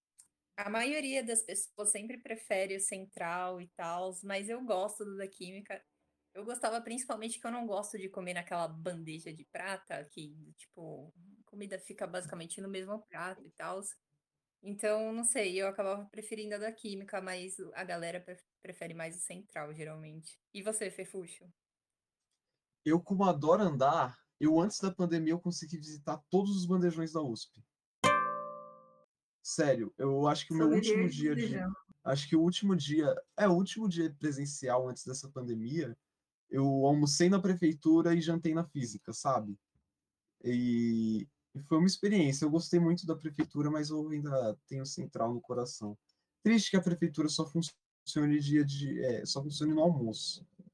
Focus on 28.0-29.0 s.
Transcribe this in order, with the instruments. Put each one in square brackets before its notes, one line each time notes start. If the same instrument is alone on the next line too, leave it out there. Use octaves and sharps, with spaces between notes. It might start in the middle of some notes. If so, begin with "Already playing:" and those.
[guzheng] C5 D5